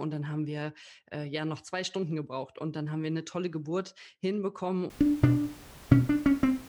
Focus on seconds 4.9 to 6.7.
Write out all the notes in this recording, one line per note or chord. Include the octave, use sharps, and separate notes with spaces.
D4
B2 D4
B2 C#4
D4
C#4
C4